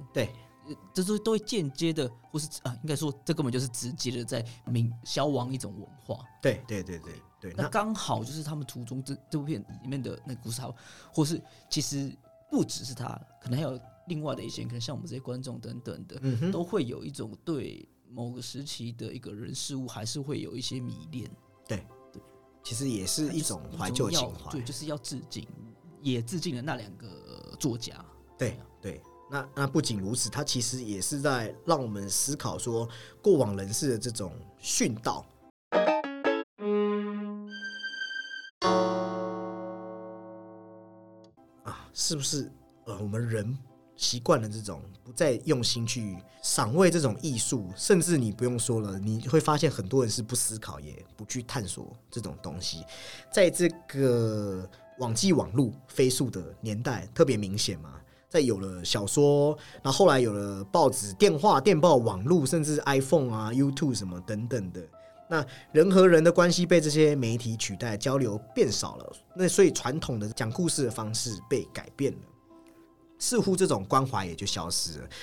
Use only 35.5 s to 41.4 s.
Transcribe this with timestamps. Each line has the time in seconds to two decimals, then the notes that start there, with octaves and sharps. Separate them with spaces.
35.72 F#3 A#3 D4 G#4 D#5
35.86 D#4 D#5 G5 A5
36.04 C#4
36.24 C#4 E4 A4 C#5
36.60 G#3
37.52 G6
38.62 A2 F#3 F4